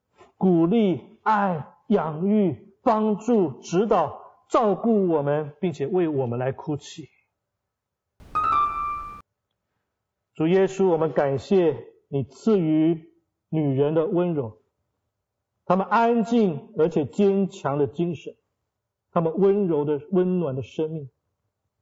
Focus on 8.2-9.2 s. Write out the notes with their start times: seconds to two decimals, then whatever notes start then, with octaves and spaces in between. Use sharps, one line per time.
8.35 D#6
8.44 E6
8.52 D6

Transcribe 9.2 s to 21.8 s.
主耶稣，我们感谢你赐予女人的温柔，她们安静而且坚强的精神，她们温柔的温暖的生命。